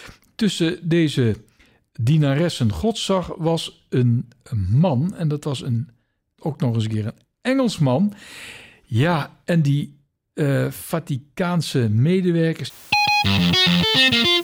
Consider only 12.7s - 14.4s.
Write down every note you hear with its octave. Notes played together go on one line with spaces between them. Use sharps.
G#5
G#5
G2
F2
F#4
F2
A4
C4
A#3
F4